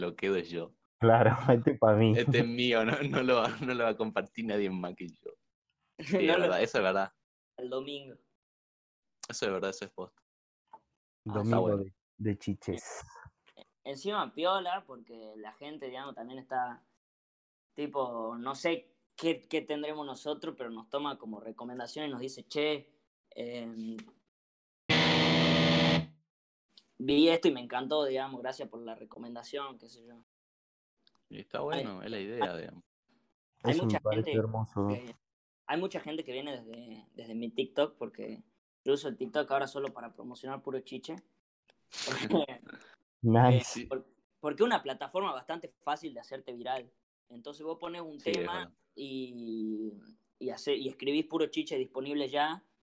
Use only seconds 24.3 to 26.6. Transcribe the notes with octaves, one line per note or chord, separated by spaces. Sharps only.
E2 D#3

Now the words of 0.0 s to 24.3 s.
lo quedo yo. Claro, este es para mí. Este es mío, no, no, lo, no lo va a compartir nadie más que yo. Sí, es verdad, eso es verdad. El domingo. Eso es verdad, eso es post. Ah, domingo de, chiches. Encima piola, porque la gente, digamos, también está tipo, no sé qué, qué, tendremos nosotros, pero nos toma como recomendación y nos dice, che, em,